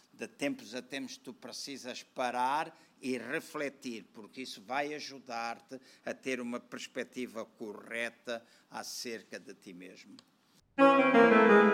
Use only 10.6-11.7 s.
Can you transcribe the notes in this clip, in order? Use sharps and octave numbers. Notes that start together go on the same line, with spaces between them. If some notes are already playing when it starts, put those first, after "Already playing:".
E3 C#4
C4
E3 A#3
A3
G#3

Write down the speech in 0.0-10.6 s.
De tempos a tempos tu precisas parar e refletir, porque isso vai ajudar-te a ter uma perspectiva correta acerca de ti mesmo.